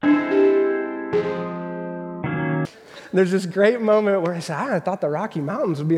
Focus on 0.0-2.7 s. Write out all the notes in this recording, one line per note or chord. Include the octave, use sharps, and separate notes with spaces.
G#3 C4 D4 E4 A4 C5
G4
F3 G#3 C4 G#4
D#3 F#3 A#3 C#4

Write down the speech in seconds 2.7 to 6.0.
There's this great moment where I say, ah, I thought the Rocky Mountains would be